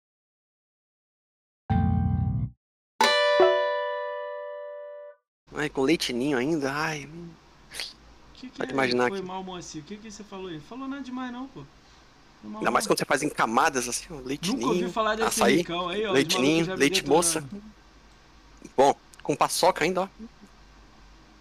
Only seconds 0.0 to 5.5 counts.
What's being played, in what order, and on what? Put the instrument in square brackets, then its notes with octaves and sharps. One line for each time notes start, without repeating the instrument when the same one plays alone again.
[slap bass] D1 B1 [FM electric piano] F2 A3 G5
[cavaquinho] B4 D5 [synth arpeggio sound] A5
[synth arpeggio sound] F#4 E5